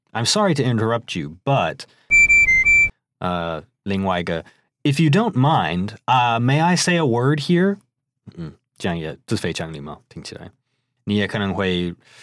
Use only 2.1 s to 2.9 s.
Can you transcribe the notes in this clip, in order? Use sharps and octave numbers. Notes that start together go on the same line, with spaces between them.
D7
D7
C7
D7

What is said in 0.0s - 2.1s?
I'm sorry to interrupt you, but